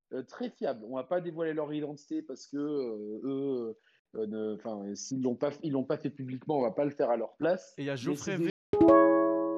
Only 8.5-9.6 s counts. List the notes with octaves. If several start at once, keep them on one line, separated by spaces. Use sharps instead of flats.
G#4
E4
C#5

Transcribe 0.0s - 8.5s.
très fiables. On va pas dévoiler leur identité parce que eux. Enfin, s'ils l'ont pas, ils l'ont pas fait publiquement, on va pas le faire à leur place. Et il y a Geoffrey V.